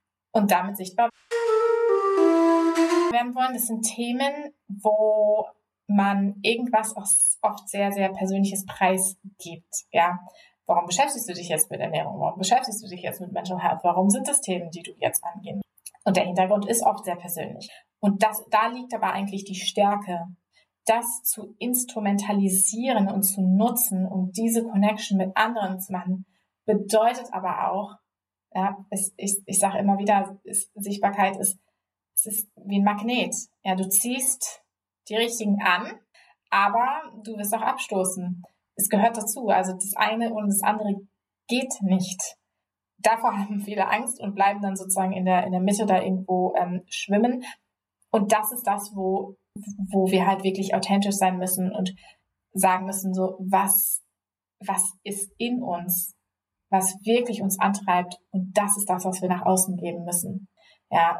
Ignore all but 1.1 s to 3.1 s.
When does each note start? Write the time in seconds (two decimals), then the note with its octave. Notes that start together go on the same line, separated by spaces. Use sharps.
1.31 A#4
1.46 A4
1.61 A#4
1.89 G4
2.17 E4
2.75 E4
2.89 F4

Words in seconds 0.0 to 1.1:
und damit sichtbar